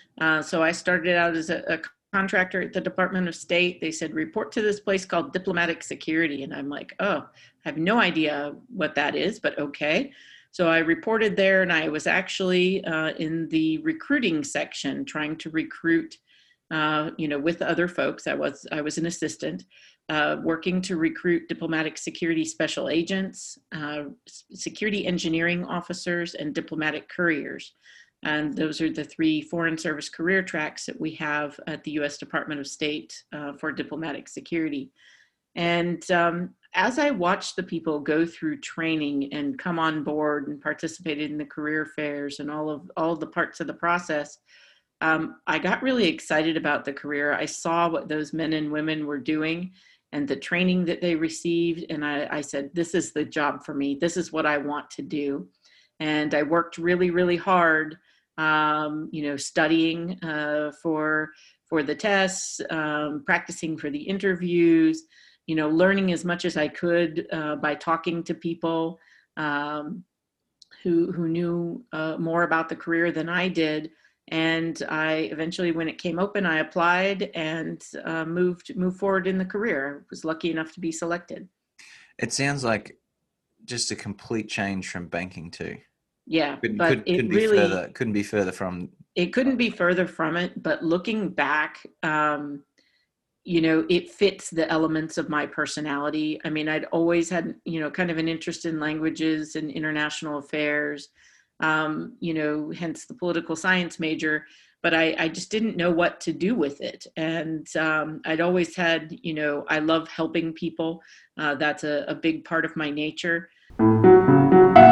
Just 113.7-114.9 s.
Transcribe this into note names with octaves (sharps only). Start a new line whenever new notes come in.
A2
F#3
C#3
F#3
A#2 E5 F#5